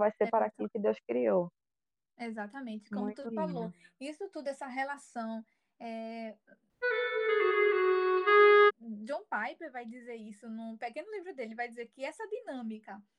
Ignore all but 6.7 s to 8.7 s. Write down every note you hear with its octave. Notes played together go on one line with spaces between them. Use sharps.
B4
A4
A4
G#4
F#4
G#4
F#4
G#4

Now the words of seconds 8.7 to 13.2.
John Piper vai dizer isso num pequeno livro dele, vai dizer que essa dinâmica